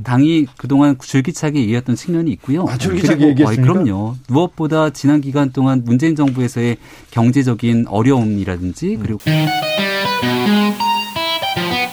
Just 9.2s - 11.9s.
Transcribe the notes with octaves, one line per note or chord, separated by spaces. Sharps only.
D#3
F#5
D#5
G3
B4
B2
G#3
A#5
E4
G5
F3
B3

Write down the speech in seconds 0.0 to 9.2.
당이 그동안 줄기차게 얘기했던 측면이 있고요. 아, 줄기차게 얘기했습니까? 그럼요. 무엇보다 지난 기간 동안 문재인 정부에서의 경제적인 어려움이라든지 그리고 음.